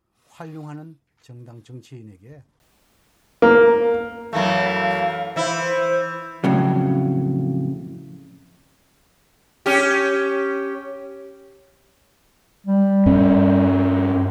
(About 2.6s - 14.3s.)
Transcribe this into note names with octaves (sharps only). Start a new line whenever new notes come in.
A#3
F#2 E3 A3 F5
E3 E4 C5
F2 A2 C#3 F#3
C#4 G4
G3
G2 C#4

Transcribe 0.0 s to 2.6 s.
활용하는 정당 정치인에게